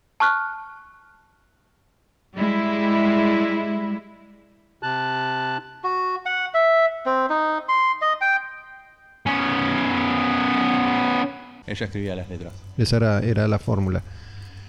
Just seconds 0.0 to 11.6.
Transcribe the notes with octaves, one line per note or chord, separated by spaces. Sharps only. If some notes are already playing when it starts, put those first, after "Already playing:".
A5 C#6 F6 F#6
G3 G#3 E4
C3 A5 F#6
F#4
F#5
E5
C4
D#4
C6
D#5
G5
B3 C#4